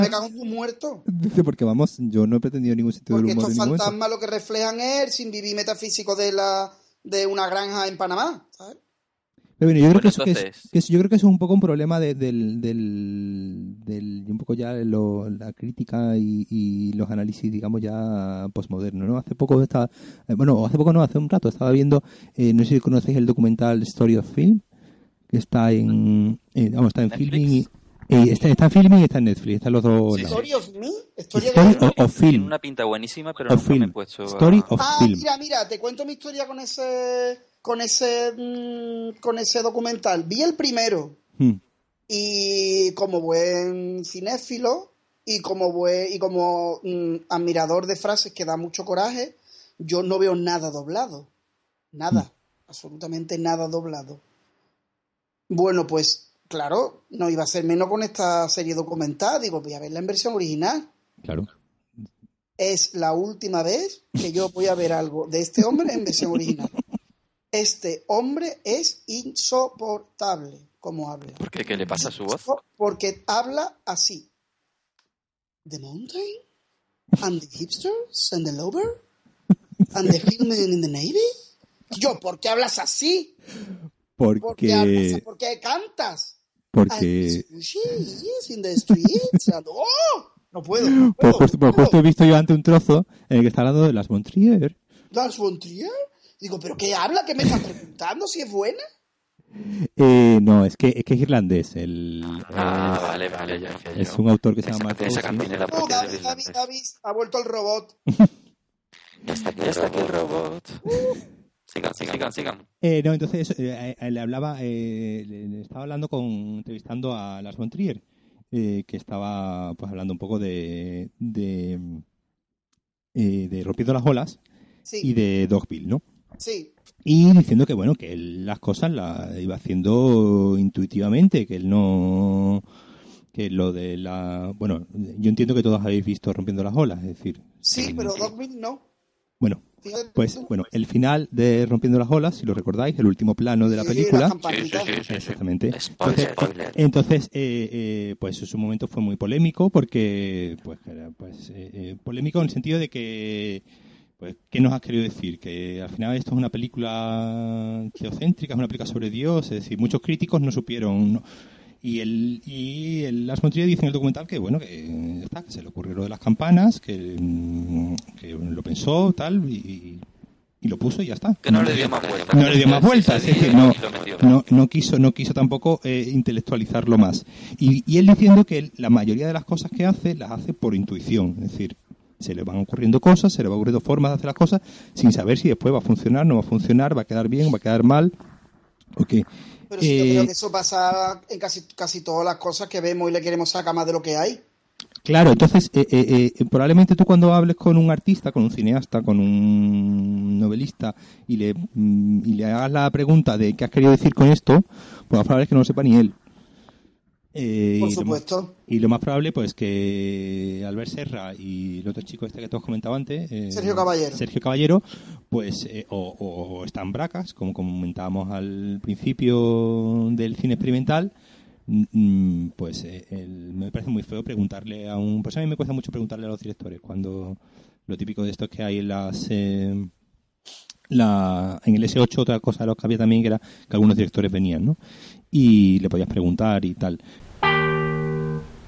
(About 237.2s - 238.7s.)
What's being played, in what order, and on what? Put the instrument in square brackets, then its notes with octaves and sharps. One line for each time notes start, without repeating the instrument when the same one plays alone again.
[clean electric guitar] D#2 G4 G5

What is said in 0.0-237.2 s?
me cago en tu muerto? Dice, porque vamos, yo no he pretendido ningún sentido Porque del humor estos ningún momento. fantasmas lo que reflejan es el sin vivir metafísico de la de una granja en Panamá, ¿sabes? Pero bueno, yo creo Bueno, que, eso, que es- entonces- que eso- yo creo que eso es un poco un problema de- del, del, del- y un poco ya lo- la crítica y, y los análisis, digamos, ya postmodernos, ¿no? Hace poco estaba, eh, bueno, hace poco no, hace un rato estaba viendo, eh, no sé si conocéis el documental Story of Film, que está en, eh, vamos, está en Netflix. filming, y, eh, está, está en filming y está en Netflix, están los dos Sí. Story of Me, historia Story de... of, Tiene una pinta buenísima, pero of nunca me he film, puesto a- Story of Ah, Film. mira, mira, te cuento mi historia con ese con ese mm, con ese documental. Vi el primero Hmm. y como buen cinéfilo y como buen y como mm, admirador de frases que da mucho coraje, yo no veo nada doblado. Nada, absolutamente nada doblado. Bueno, pues claro, no iba a ser menos con esta serie documental, digo, voy a verla en versión original. Claro. Es la última vez que yo voy a ver algo de este hombre en versión original. Este hombre es insoportable como habla. ¿Por qué? ¿Qué le pasa a su voz? Porque habla así. The mountain and the hipsters and the lover and the filming in the navy. Yo, ¿por qué hablas así? ¿Por qué, hablas, Porque, ¿por qué cantas? porque, in the streets and- ¡Oh! No puedo. No pues puedo, justo, no pues puedo. justo he visto yo ante un trozo en el que está hablando de las Montrier. ¿Lars von Trier? Digo, ¿pero qué habla? ¿Qué me estás preguntando? ¿Si es buena? Eh, no, es que, es que es irlandés. El, Ah, eh, vale, vale, ya es yo. un autor que se Esa- llama Oh, porque es David, David, irlandés. David, ha vuelto el robot. Ya está aquí, ya está aquí el robot. Sigan, sigan, sigan, sigan. Eh, no, entonces eh, eh, le hablaba, eh, le, estaba hablando con, entrevistando a Lars von Trier, eh, que estaba pues hablando un poco de, de, eh, de Rompiendo las Olas Sí, y de Dogville, ¿no? sí. Y diciendo que bueno, que él las cosas las iba haciendo intuitivamente, que él no que lo de la bueno, yo entiendo que todos habéis visto rompiendo las olas, es decir, Sí, pero Dogville no. Bueno, pues bueno, el final de rompiendo las olas, si lo recordáis, el último plano de la película, Sí, sí, sí. Exactamente. Spoiler, Entonces, eh, eh, pues en su momento fue muy polémico porque, pues, era, pues eh, eh, polémico en el sentido de que, pues, ¿qué nos has querido decir? Que al final esto es una película teocéntrica, es una película sobre Dios, es decir, muchos críticos no supieron, ¿no? Y el, y el Lars von Trier dice en el documental que, bueno, que, ya está, que se le ocurrió lo de las campanas, que, mm, que lo pensó, tal, y, y lo puso y ya está. Que no le dio más vueltas. No le dio más vueltas, es decir, no, no, no quiso, no quiso tampoco eh, intelectualizarlo más. Y, y él diciendo que él, la mayoría de las cosas que hace, las hace por intuición, es decir, se le van ocurriendo cosas, se le van ocurriendo formas de hacer las cosas, sin saber si después va a funcionar, no va a funcionar, va a quedar bien, va a quedar mal, o qué. Pero sí, yo Eh, creo que eso pasa en casi, casi todas las cosas que vemos y le queremos sacar más de lo que hay. Claro, entonces eh, eh, eh, probablemente tú cuando hables con un artista, con un cineasta, con un novelista y le, mm, y le hagas la pregunta de qué has querido decir con esto, pues más probable es que no lo sepa ni él. Eh, Por y lo más- supuesto. y lo más probable, pues que Albert Serra y el otro chico este que todos comentado antes, eh, Sergio Caballero. Sergio Caballero, pues, eh, o, o- o están bracas, como comentábamos al principio del cine experimental, mm, mm, pues eh, el- me parece muy feo preguntarle a un... Pues a mí me cuesta mucho preguntarle a los directores, cuando lo típico de esto es que hay en las... eh, la, en el S8 otra cosa de los que había también que era que algunos directores venían, ¿no? Y le podías preguntar y tal.